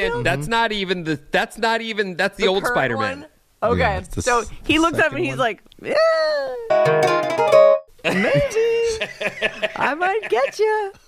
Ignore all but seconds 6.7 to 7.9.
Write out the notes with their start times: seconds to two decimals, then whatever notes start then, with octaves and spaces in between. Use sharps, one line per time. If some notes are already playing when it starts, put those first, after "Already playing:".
Already playing: G#3 E4 F#4
6.85 D#3
7.03 F#4
7.07 G#3 F4
7.23 F4
7.30 E4
7.38 G#4 A#4
7.48 D5
7.52 G#3 C#5 D#5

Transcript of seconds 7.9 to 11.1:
maybe I might get you."